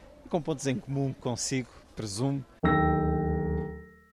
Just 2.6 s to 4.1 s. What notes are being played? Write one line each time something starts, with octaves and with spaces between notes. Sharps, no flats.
D1 D#2 G5 E6 A#6